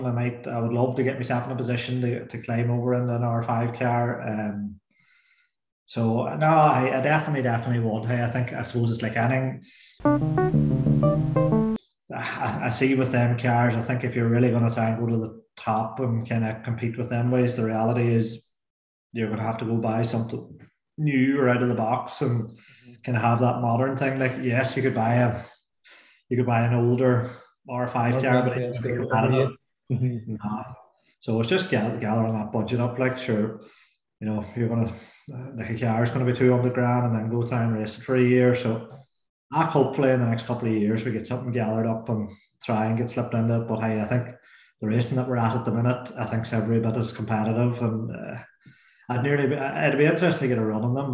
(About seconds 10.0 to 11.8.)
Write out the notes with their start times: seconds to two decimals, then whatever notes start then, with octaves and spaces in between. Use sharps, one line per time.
10.05 C3 D4
10.21 D#3
10.37 D2 F#4
10.54 D2
10.70 C3
10.87 D2
11.03 D#3 D5
11.19 C3
11.36 D#3 C5
11.52 A3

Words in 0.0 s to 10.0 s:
I might. I would love to get myself in a position to, to climb over into an R five car. Um, So no, I, I definitely, definitely would. Hey, I think I suppose it's like anything.